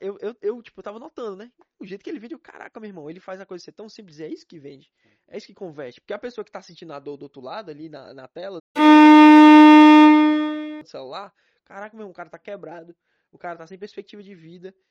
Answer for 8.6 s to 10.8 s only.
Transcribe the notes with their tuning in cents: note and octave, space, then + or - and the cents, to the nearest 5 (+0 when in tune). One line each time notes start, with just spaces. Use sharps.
D#4 -40